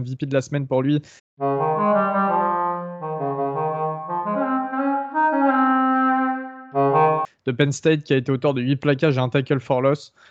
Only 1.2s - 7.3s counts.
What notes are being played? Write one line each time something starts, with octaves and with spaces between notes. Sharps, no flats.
C#3
D#3
G#3
G3
G3
F3
D#3
C#3
C#3
D#3
D#3
F3
G#3
C#4
C4
C4
C#4
D#4
C#4
C#4
C4
C#3
D#3